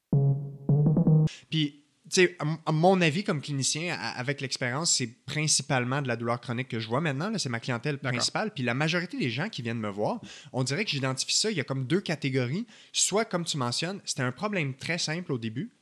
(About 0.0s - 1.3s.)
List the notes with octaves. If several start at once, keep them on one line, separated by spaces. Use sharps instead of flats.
C#3
C#3
D3
D#3
E3
D#3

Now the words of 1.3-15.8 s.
Puis à mon avis, comme clinicien, avec l'expérience, c'est principalement de la douleur chronique que je vois maintenant. C'est ma clientèle principale. Puis la majorité des gens qui viennent me voir, on dirait que j'identifie ça. Il y a comme deux catégories. Soit, comme tu mentionnes, c'était un problème très simple au début.